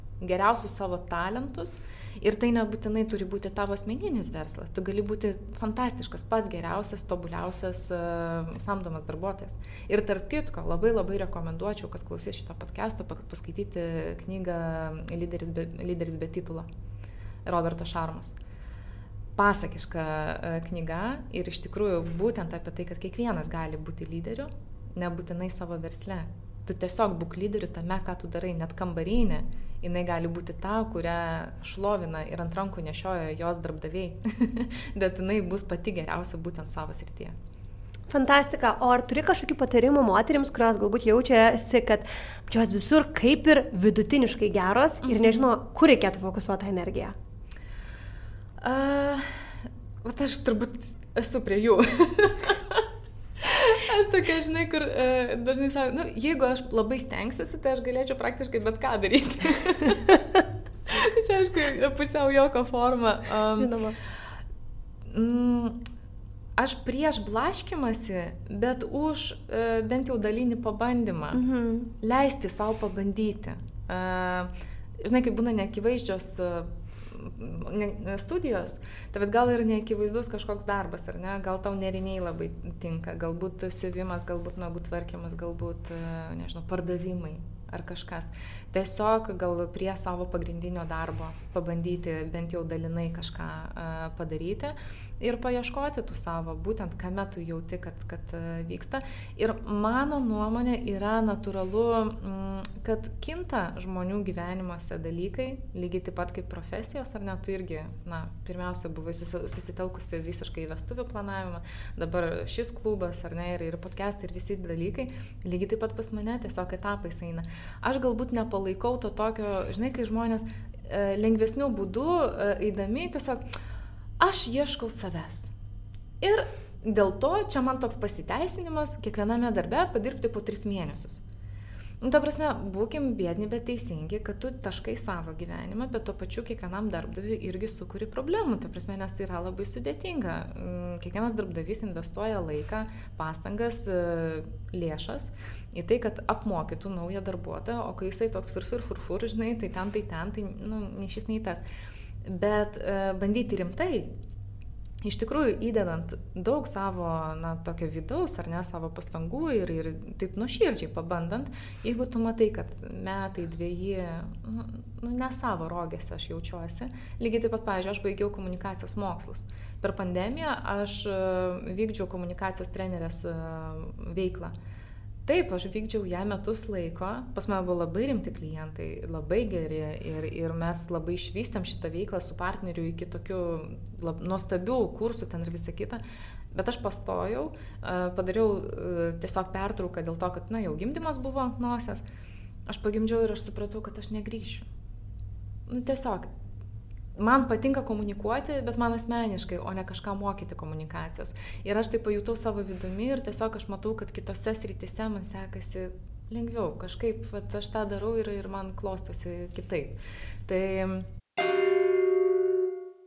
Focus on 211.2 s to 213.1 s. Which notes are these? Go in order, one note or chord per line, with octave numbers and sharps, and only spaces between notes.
F#4 G4 D#5 F5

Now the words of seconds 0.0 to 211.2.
geriausius savo talentus ir tai nebūtinai turi būti tavo asmeninis verslas. Tu gali būti fantastiškas, pats geriausias, tobuliausias uh, samdomas darbuotojas. Ir tarp kitko, labai labai rekomenduočiau, kas klausys šito podcast'o, paskaityti knygą Lyderis be, Lyderis be titulo Roberto Šarmos pasakiška e, knyga ir iš tikrųjų būtent apie tai, kad kiekvienas gali būti lyderiu, nebūtinai savo versle. Tu tiesiog būk lyderiu tame, ką tu darai, net kambarinė jinai gali būti ta, kurią šlovina ir ant rankų nešioja jos darbdaviai, bet jinai bus pati geriausia būtent savo srityje. Fantastika. O ar turi kažkokių patarimų moteriams, kurios galbūt jaučiasi, kad jos visur kaip ir vidutiniškai geros ir mhm. nežino, kur reikėtų fokusuoti energiją? Uh, vat aš turbūt esu prie jų. Aš tokia, žinai, kur uh, dažnai sakau, nu, jeigu aš labai stengsiuosi, tai aš galėčiau praktiškai bet ką daryti. Čia, aišku, pusiau joko forma. Um, Žinoma. Mm, aš prieš blaškimasi, bet už uh, bent jau dalinį pabandymą. -hmm. Leisti savo pabandyti. Uh, žinai, kai būna neakivaizdžios uh, studijos, tai gal ir neakivaizdus kažkoks darbas, ar ne, gal tau neriniai labai tinka, galbūt siuvimas, galbūt nagų tvarkymas, galbūt, e, nežinau, pardavimai ar kažkas. Tiesiog gal prie savo pagrindinio darbo pabandyti bent jau dalinai kažką uh, padaryti ir paieškoti tų savo, būtent kame tu jauti, kad, kad uh, vyksta. Ir mano nuomonė yra natūralu, mm, kad kinta žmonių gyvenimuose dalykai, lygiai taip pat kaip profesijos, ar ne, tu irgi, na, pirmiausia, buvai susitelkusi visiškai į vestuvių planavimą, dabar šis klubas, ar ne, ir, ir podcastai, ir visi dalykai, lygiai taip pat pas mane tiesiog etapais eina. Aš galbūt nepalaikau to tokio, žinai, kai žmonės e, lengvesnių būdų e, eidami tiesiog, aš ieškau savęs. Ir dėl to čia man toks pasiteisinimas kiekviename darbe padirbti po tris mėnesius. Nu, ta prasme, būkim bėdni, bet teisingi, kad tu taškai savo gyvenimą, bet tuo pačiu kiekvienam darbdaviui irgi sukuri problemų. Ta prasme, nes tai yra labai sudėtinga. Mm, kiekvienas darbdavys investuoja laiką, pastangas, e, lėšas į tai, kad apmokytų naują darbuotoją, o kai jisai toks furfur, furfur, žinai, tai ten, tai ten, tai, nu, nei šis, nei tas. Bet e, bandyti rimtai iš tikrųjų įdedant daug savo, na, tokio vidaus ar ne savo pastangų ir, ir taip nuoširdžiai pabandant, jeigu tu matai, kad metai, dviejį, nu, nu, ne savo rogėse aš jaučiuosi, lygiai taip pat, pavyzdžiui, aš baigiau komunikacijos mokslus. Per pandemiją aš e, vykdžiau komunikacijos trenerės e, veiklą. Taip, aš vykdžiau ją metus laiko, pas mane buvo labai rimti klientai, labai geri ir, ir mes labai išvystėm šitą veiklą su partneriu iki tokių lab, nuostabių kursų ten ir visa kita. Bet aš pastojau, padariau tiesiog pertrauką dėl to, kad, na, jau gimdymas buvo ant nosies. Aš pagimdžiau ir aš supratau, kad aš negryšiu. Nu, tiesiog man patinka komunikuoti, bet man asmeniškai, o ne kažką mokyti komunikacijos. Ir aš tai pajutau savo vidumi ir tiesiog aš matau, kad kitose srityse man sekasi lengviau, kažkaip vat, aš tą darau ir, ir man klostosi kitaip. Tai